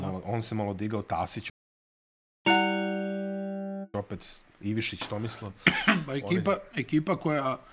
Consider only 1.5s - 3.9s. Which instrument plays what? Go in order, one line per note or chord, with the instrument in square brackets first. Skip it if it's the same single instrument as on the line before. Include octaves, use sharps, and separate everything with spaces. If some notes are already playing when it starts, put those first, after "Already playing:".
[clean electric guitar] G3 [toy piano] E4 F#5 [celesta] F#6 C#7 F7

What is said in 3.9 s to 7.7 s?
opet, Ivišić, to mislo. Pa ekipa, Oni... ekipa koja